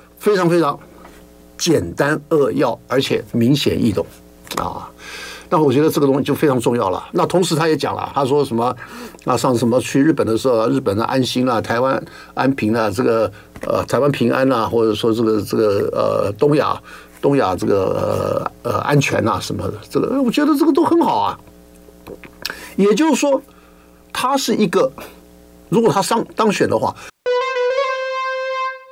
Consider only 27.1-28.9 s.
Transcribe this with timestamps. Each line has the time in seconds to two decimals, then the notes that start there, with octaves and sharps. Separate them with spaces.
27.26 B4
27.41 C5
27.55 B4
27.70 C5
27.77 C#5
27.84 C5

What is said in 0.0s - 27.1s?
非常非常简单扼要，而且明显易懂啊。那我觉得这个东西就非常重要了。那同时他也讲了，他说什么啊？上什么去日本的时候，日本的安心啊，台湾安平啊，这个呃台湾平安啊，或者说这个这个呃东亚东亚这个呃呃安全啊什么的，这个我觉得这个都很好啊。也就是说，他是一个，如果他上当选的话，